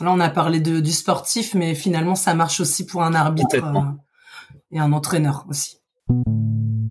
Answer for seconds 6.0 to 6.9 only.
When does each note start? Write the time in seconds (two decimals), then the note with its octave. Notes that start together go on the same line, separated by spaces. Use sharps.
6.09 B2 B3
6.26 A2 D3 A3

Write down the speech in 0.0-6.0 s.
Là, on a parlé de, du sportif, mais finalement, ça marche aussi pour un arbitre euh, et un entraîneur aussi.